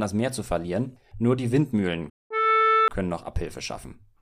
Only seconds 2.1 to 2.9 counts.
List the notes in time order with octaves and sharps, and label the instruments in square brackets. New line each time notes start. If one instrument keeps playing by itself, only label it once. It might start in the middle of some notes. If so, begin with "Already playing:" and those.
[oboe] A4